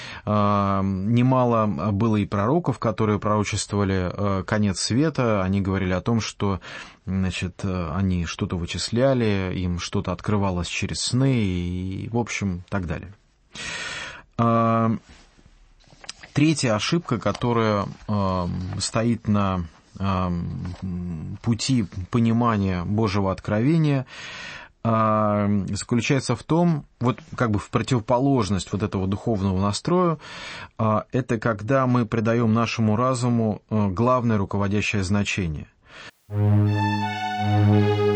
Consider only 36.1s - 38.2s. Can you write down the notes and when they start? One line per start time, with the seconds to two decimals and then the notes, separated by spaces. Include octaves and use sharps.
36.28 G#2
36.64 A5
36.99 F#5
37.37 G#2
37.70 G#4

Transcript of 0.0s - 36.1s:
А, немало было и пророков, которые пророчествовали э, конец света. Они говорили о том, что значит, э, они что-то вычисляли, им что-то открывалось через сны и, в общем, так далее. А, третья ошибка, которая э, стоит на пути понимания Божьего откровения, заключается в том, вот как бы в противоположность вот этого духовного настроя, а, это когда мы придаем нашему разуму а, главное руководящее значение.